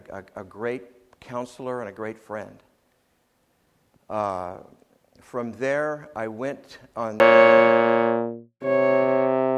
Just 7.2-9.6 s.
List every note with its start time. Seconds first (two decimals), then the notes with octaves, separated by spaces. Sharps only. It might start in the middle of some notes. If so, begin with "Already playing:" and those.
Already playing: A#2 C#5
8.63 C3 C#5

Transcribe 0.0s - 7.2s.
a, a great counselor and a great friend. Uh, from there, I went on